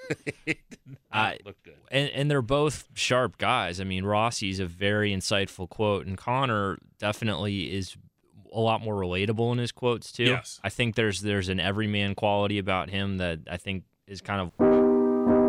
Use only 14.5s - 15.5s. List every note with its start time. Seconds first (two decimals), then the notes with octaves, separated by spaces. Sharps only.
14.59 B3 D#4 G4
15.26 B3 D#4 G4